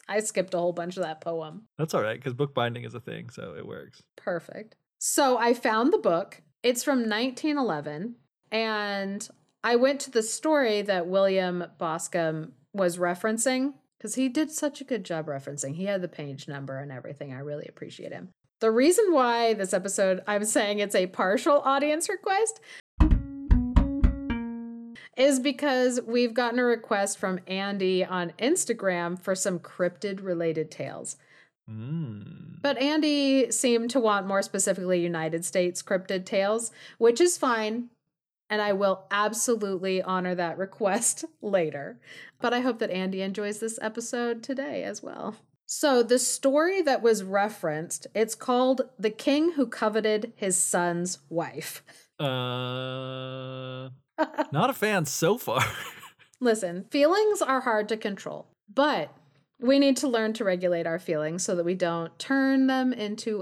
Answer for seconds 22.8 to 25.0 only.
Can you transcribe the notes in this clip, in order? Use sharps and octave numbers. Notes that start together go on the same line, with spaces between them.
D#4
C#4
B3
C#4
C#4
A#3